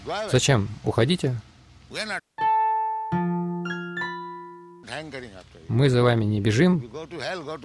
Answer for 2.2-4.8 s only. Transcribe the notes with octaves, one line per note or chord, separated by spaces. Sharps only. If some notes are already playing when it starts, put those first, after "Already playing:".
A4 A5
F3
F6 G#6
B5 A6